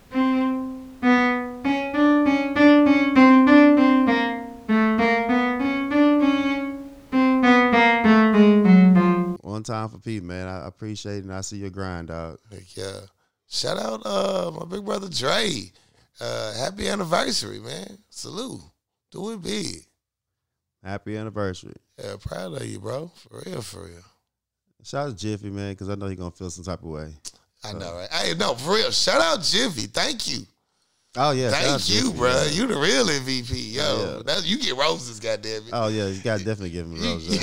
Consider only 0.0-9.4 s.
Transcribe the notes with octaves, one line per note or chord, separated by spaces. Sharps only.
C4
B3
C#4
D4
C#4
D4
C#4
C4
D4
C4
A#3
A3
A#3
B3
C#4
D4
C#4
C4
B3
A#3
A3
G#3
F#3
F3